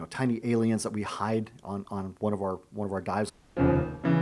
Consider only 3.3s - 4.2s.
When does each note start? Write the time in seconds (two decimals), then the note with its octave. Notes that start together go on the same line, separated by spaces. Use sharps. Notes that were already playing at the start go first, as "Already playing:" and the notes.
3.57 F1 D#2 C#3 F3
4.04 C#3 E3